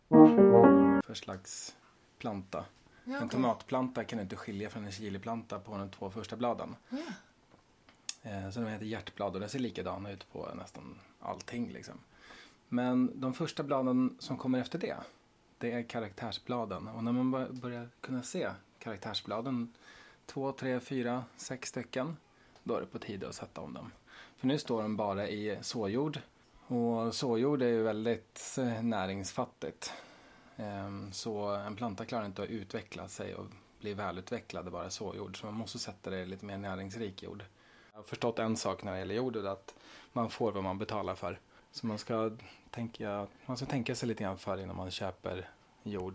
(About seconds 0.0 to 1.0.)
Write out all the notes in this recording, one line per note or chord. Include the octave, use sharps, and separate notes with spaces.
D#3 A#3
G3
A#2
C#4